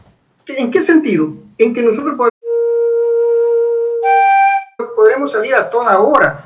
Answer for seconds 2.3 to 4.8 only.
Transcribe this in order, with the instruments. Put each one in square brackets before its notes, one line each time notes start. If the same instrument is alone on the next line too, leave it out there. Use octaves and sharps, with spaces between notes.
[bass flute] A#4
[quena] G5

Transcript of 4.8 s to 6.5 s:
podremos salir a toda hora.